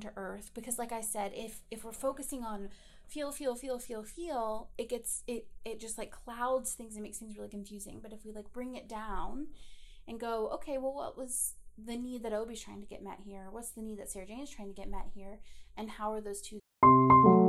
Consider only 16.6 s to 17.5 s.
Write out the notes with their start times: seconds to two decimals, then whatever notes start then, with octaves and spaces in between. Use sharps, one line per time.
16.83 C3 C6
17.10 C6
17.23 F#3 A3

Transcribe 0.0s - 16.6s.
to earth because like i said if if we're focusing on feel feel feel feel feel it gets it it just like clouds things and makes things really confusing but if we like bring it down and go okay well what was the need that Oby's trying to get met here? What's the need that Sarajane's trying to get met here? And how are those two